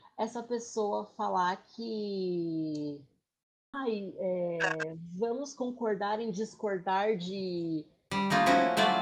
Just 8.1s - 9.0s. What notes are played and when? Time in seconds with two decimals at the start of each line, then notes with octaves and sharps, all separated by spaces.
8.11 G3
8.30 A3 A#3 D#4 F4
8.46 F3 C#4 E4 F#4
8.77 F#3 A3 E4 F4 D5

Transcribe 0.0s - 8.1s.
essa pessoa falar que. Ai, é, vamos concordar em discordar de